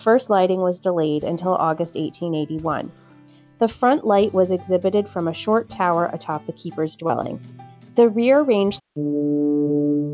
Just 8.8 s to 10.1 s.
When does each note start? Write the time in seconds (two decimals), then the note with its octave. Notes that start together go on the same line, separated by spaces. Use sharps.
8.97 D3
9.69 D3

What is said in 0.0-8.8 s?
first lighting was delayed until August 1881. The front light was exhibited from a short tower atop the keeper's dwelling. The rear range